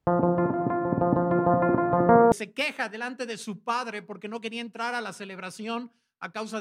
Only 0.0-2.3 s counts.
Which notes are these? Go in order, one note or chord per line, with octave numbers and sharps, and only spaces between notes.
F3
F3
F4
F4
F4
F3
F3
F3
F4
F3
F4
F4
F3
A#3